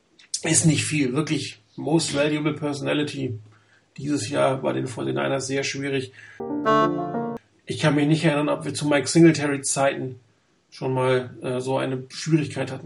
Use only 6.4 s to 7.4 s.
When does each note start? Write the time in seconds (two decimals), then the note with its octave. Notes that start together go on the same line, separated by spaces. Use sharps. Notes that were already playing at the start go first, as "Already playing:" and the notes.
Already playing: A#3 G4
6.49 D4
6.65 D3 A3
6.81 F3
6.98 F4
7.14 A#3